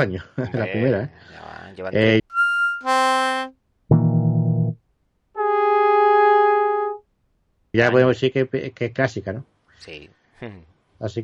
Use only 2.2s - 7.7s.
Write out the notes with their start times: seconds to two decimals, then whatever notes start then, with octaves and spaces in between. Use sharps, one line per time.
2.33 F6
2.84 C4
3.91 A#2 D#3 E3 A#3
5.37 G4 G#4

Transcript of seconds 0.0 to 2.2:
años. la Hombre, primera, ¿eh? ya Eh, 30